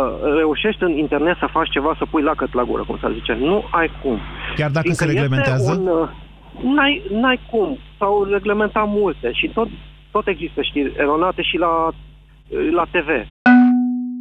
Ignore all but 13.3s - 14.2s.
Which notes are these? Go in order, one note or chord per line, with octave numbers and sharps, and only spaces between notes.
B3